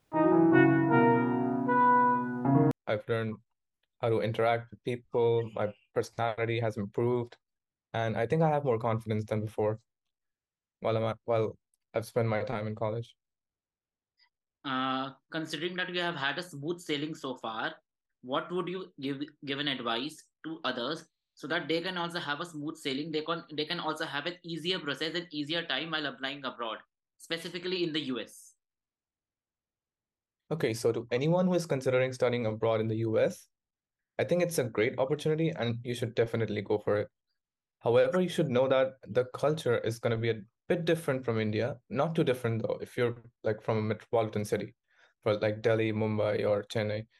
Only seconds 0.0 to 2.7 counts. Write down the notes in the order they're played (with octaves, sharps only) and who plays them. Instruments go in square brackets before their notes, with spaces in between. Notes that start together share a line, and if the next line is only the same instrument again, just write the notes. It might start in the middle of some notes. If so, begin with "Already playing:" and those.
[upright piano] E3 [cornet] D#4
[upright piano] F#3
E3
[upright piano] C#3 [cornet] F#4
[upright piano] B2 [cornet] A#4
[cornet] B4
[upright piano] C#3
D#3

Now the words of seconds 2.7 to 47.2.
I've learned how to interact with people. My personality has improved. And I think I have more confidence than before while I'm at, while I've spent my time in college. Uh, considering that you have had a smooth sailing so far, what would you give give an advice to others so that they can also have a smooth sailing? They can they can also have an easier process and easier time while applying abroad, specifically in the US. Okay, so to anyone who is considering studying abroad in the US, I think it's a great opportunity and you should definitely go for it. However, you should know that the culture is going to be a bit different from India. Not too different though, if you're like from a metropolitan city, for like Delhi, Mumbai, or Chennai.